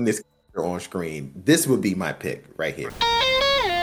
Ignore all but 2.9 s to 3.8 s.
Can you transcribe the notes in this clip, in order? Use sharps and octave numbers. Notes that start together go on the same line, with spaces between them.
A#4
C5
C#5
F4